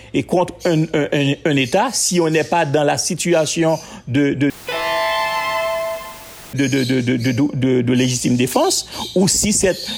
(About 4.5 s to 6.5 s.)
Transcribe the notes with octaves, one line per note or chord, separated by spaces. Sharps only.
B4 E5 A5 C6